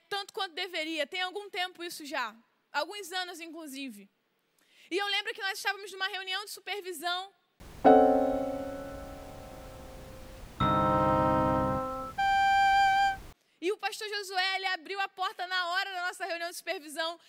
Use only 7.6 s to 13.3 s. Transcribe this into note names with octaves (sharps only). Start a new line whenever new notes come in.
C4 C#4 A4 D#5 F#5
C2 G2 D3 C4 D#4 E6
G5